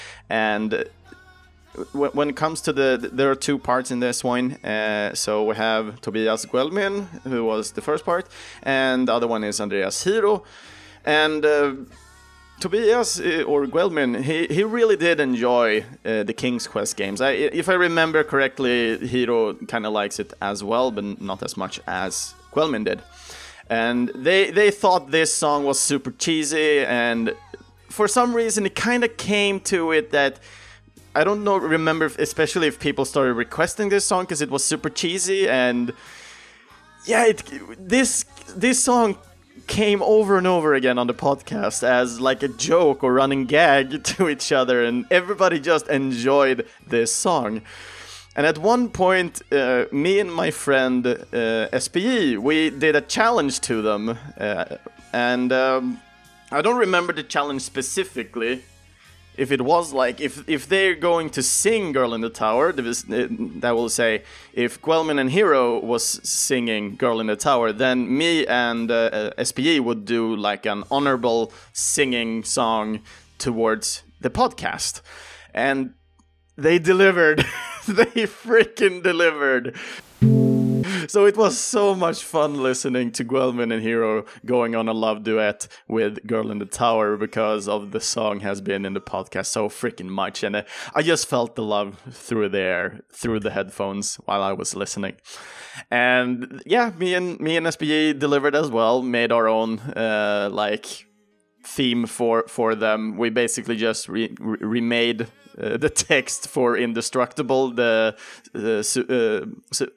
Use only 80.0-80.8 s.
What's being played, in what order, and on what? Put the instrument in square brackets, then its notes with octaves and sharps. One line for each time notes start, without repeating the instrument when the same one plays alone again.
[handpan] C3 A3